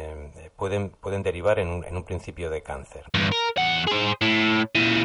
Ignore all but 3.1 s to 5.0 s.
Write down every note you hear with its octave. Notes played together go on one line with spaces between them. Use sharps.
E2 G2
A#4
E2 F#5
G#4 C5
A2
A#2 E3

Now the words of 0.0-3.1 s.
pueden, pueden derivar en un, en un principio de cáncer.